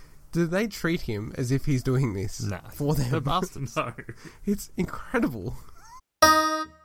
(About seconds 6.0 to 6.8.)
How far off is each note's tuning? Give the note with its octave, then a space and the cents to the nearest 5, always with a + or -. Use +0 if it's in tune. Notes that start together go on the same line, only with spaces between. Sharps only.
D#4 +15 D#5 +0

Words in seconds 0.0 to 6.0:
Do they treat him as if he's doing this Nah. for They're them? bastards. No, It's incredible.